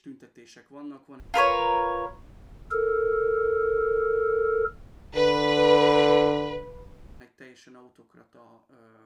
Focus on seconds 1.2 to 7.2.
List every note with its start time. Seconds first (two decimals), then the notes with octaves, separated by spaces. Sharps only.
1.34 F4 A#4 B4 C#5
2.72 A4 A#4
5.15 D3 B4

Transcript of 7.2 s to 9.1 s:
egy teljesen autokrata